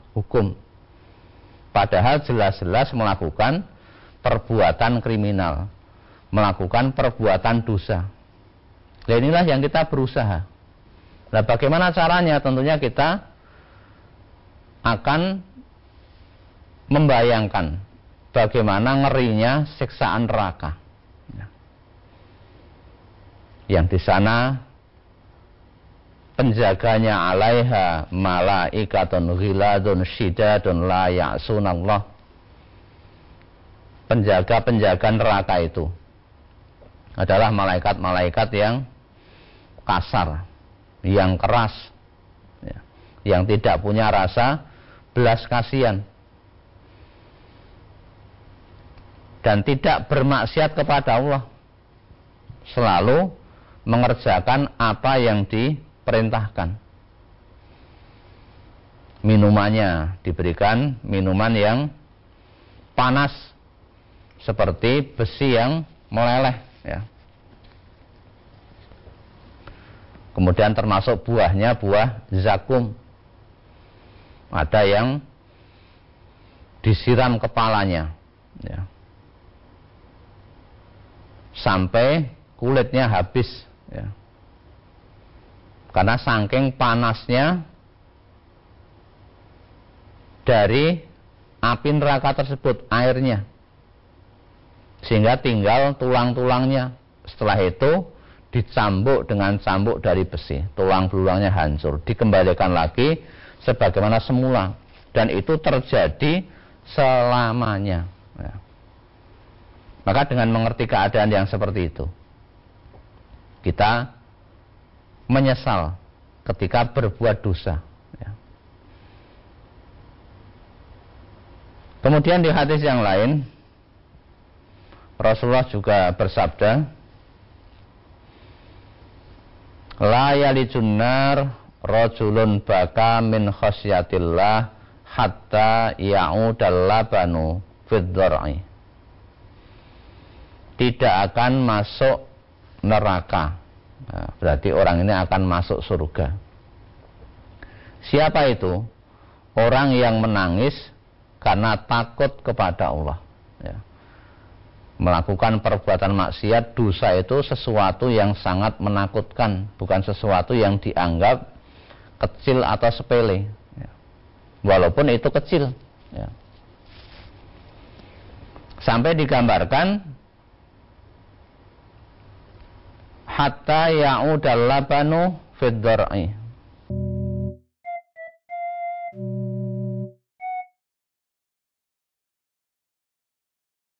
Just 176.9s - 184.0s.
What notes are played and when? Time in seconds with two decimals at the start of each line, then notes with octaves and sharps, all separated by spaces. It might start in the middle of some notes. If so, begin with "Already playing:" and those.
Already playing: E2 B2 G3
177.85 F5
178.17 E5
178.50 F5
179.14 B2 G3
180.40 F#5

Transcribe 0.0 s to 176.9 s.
hukum. Padahal jelas-jelas melakukan perbuatan kriminal melakukan perbuatan dosa. Dan inilah yang kita berusaha. Nah bagaimana caranya? Tentunya kita akan membayangkan bagaimana ngerinya siksaan neraka. Yang di sana penjaganya alaiha malaikatun ghiladun syidadun la ya'sunallah. Penjaga-penjaga neraka itu adalah malaikat-malaikat yang kasar yang keras ya, yang tidak punya rasa belas kasihan dan tidak bermaksiat kepada Allah selalu mengerjakan apa yang diperintahkan. Minumannya diberikan minuman yang panas seperti besi yang meleleh ya. Kemudian termasuk buahnya buah zakum. Ada yang disiram kepalanya ya. Sampai kulitnya habis ya. Karena saking panasnya dari api neraka tersebut airnya. Sehingga tinggal tulang-tulangnya. Setelah itu dicambuk dengan cambuk dari besi. Tulang belulangnya hancur. Dikembalikan lagi sebagaimana semula. Dan itu terjadi selamanya. Ya. Maka dengan mengerti keadaan yang seperti itu kita menyesal ketika berbuat dosa. Ya. Kemudian di hadis yang lain, Rasulullah juga bersabda, La yalijun nar rajulun baka min khasyatillah hatta ya'udal labanu fid Tidak akan masuk neraka. Nah, berarti orang ini akan masuk surga. Siapa itu? Orang yang menangis karena takut kepada Allah. Ya. Melakukan perbuatan maksiat, dosa itu sesuatu yang sangat menakutkan, bukan sesuatu yang dianggap kecil atau sepele. Ya. Walaupun itu kecil. Ya. Sampai digambarkan hatta ya'udal labanu fiddar'i